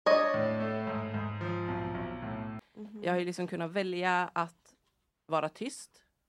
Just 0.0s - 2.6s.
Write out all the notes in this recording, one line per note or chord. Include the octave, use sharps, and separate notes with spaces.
D4 C#5 D#5
A2
A3
G#2
G#2
F3
B1
B1
A2